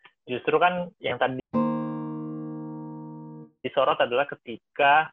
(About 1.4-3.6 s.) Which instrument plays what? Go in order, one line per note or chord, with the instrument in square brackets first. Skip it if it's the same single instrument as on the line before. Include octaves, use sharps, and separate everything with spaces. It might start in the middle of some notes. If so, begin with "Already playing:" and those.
[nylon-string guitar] D#3 A#3 C5